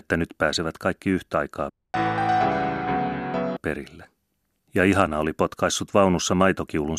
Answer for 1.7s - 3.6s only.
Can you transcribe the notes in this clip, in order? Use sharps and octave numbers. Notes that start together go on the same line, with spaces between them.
A1 A2 E3 F#5
G5
F#5
C#2 C#3 E3 G3 E5
F#5
D2 C#3 F#3 B3
C#3 F#3 B3 E5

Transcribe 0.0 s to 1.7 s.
että nyt pääsevät kaikki yhtä aikaa